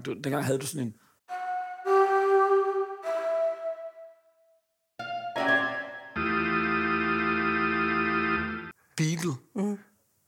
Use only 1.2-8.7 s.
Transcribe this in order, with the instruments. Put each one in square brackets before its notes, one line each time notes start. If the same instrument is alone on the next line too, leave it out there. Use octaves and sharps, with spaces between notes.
[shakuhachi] F#5
G4
E5
[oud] F5
[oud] C#4 F#4 G4 [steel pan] D5 E5 A#5 [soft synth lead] G#6
[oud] C4 [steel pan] D5
[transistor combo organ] E2 A3 F4 G4 D#6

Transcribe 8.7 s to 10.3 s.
Beetle. Mm.